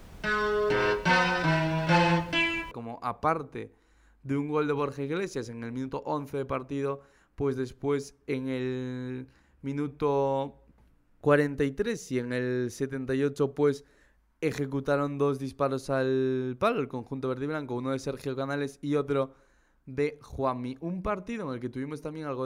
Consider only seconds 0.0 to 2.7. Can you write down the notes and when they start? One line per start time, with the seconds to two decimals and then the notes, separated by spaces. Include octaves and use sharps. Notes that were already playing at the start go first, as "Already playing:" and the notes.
0.24 G#3
0.70 G#2 B2
1.05 F3 B3
1.44 D#3
1.87 E3 F3
2.33 E4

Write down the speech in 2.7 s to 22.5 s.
como aparte de un gol de Borja Iglesias en el minuto 11 de partido, pues después en el minuto 43 y en el 78 pues ejecutaron dos disparos al palo, el conjunto verde y blanco, uno de Sergio Canales y otro de Juanmi. Un partido en el que tuvimos también algo